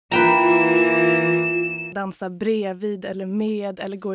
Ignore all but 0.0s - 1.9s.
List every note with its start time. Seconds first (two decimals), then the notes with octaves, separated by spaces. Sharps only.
0.11 E3 A#3 F4 B4 G5 A#5 E7